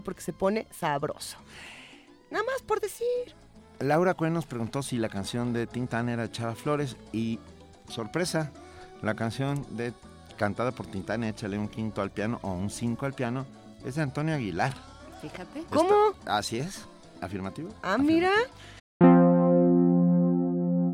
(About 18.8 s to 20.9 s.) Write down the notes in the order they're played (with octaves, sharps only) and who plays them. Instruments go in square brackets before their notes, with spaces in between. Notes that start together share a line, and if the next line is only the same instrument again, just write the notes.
[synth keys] F3 C4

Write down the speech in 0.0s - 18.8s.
porque se pone sabroso. Nada más por decir. Laura Cuen nos preguntó si la canción de Tintán era Chava Flores y sorpresa, la canción de cantada por Tintán, échale un quinto al piano o un cinco al piano, es de Antonio Aguilar. Fíjate. ¿Cómo? Así es, afirmativo. Ah, mira.